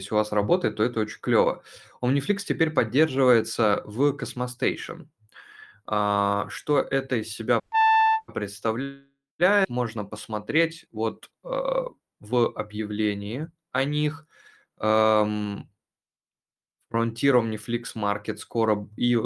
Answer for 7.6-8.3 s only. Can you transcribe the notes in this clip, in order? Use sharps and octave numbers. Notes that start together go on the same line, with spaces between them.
A5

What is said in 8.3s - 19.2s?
представляет, можно посмотреть вот а, в объявлении о них. Frontier Omniflix Market скоро, и